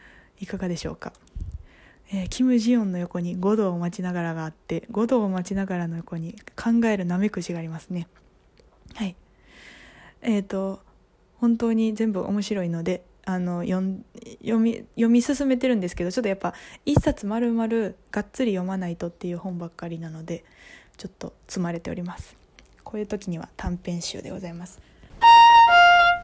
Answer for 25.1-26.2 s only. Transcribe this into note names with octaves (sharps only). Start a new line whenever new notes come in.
A#5
F5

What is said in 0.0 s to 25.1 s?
いかがでしょうか？えー、キム・ジヨンの横に五道を待ちながらがあって五道を待ちながらの横に考えるなめくじがありますね。はい。えっ、ー、と本当に全部面白いのであの読み読み進めてるんですけどちょっとやっぱ一冊丸々がっつり読まないとっていう本ばっかりなのでちょっと積まれております。こういう時には短編集でございます。